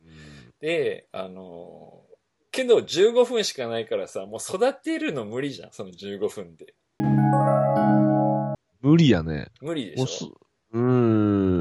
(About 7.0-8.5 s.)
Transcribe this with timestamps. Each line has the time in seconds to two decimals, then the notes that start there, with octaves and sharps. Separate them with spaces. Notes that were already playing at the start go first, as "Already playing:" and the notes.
Already playing: C#3 G#3 D#4 G#5
7.18 F#5
7.33 C#5
7.40 D#5
7.47 E5
7.76 C#3 G#3 D#4 F#5